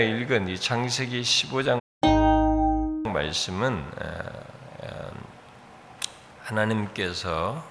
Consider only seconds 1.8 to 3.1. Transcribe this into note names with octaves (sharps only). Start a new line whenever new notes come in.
G#1 D#4 G5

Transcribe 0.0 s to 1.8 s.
읽은 이 창세기 15장